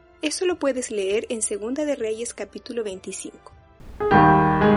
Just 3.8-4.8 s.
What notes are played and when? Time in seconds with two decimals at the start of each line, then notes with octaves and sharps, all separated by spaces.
4.00 G#4
4.11 D#2 D#3 G3 G4
4.61 G#3 G#4